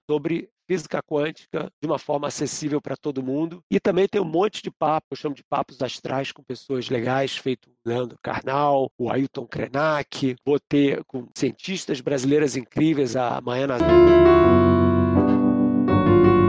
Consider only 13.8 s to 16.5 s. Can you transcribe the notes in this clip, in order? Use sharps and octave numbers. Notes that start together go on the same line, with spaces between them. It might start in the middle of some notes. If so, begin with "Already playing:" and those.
Already playing: D#2 D3 F3 E4
F4
E4
F#4
F#2 C#3 F#3 B3 E4
B2 G3 B3 D4
G#1 G2 D3 F#3 A#3 F#4
F4
F#4